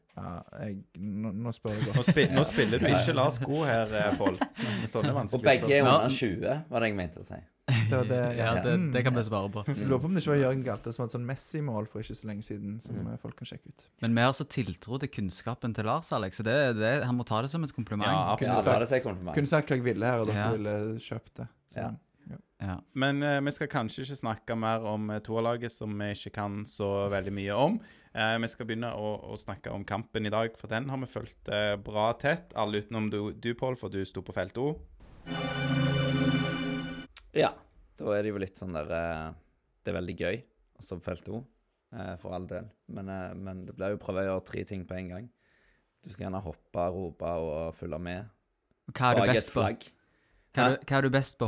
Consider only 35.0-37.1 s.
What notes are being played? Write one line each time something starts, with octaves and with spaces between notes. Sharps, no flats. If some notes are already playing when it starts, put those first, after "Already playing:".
E2 C#3 C4 D6 F#6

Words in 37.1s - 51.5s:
Ja, da er det jo litt sånn der eh, Det er veldig gøy å stå på felt O, eh, for all del. Men, eh, men det blir jo prøve å gjøre tre ting på en gang. Du skal gjerne hoppe, rope og følge med. Hva er du best på? Hva er, du, hva er du best på?